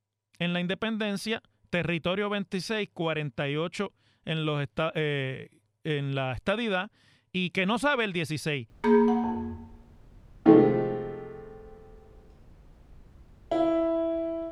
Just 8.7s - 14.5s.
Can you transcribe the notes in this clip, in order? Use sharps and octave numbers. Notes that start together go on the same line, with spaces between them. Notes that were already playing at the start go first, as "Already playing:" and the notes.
A#3 G#4 A#5 B5 G6
F#5
F2
C3 D#3 F3 G#3 A3
E4